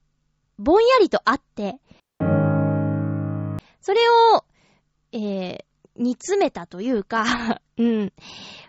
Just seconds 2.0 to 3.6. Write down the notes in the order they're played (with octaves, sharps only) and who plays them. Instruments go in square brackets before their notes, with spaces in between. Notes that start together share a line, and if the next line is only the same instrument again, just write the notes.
[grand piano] G#2 D#3 G#3 C#4